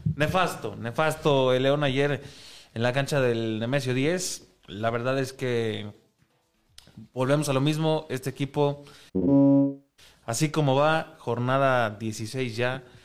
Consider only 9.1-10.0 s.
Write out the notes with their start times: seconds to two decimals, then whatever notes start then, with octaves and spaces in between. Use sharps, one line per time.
9.15 F#2
9.21 F2
9.27 C#3